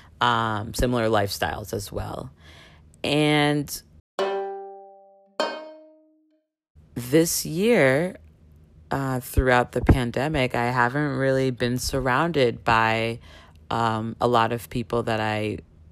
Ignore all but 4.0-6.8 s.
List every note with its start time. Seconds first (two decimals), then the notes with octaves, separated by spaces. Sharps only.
4.19 G3
5.40 D#4